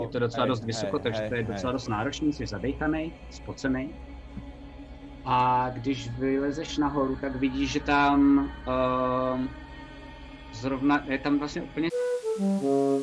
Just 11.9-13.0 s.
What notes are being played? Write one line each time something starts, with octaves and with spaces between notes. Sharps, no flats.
B4
A4
G3
C#3